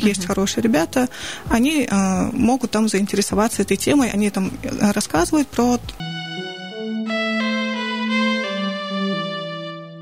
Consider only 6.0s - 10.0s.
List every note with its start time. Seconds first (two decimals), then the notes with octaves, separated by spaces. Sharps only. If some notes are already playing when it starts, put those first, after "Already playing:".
Already playing: E3 F#5
6.37 F#3
6.71 A3
7.06 A3 E5
7.40 C5
7.75 B4
8.10 C5
8.44 G3 D5
8.90 G3
9.13 E3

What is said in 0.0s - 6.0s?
есть хорошие ребята, они могут там заинтересоваться этой темой, они там рассказывают про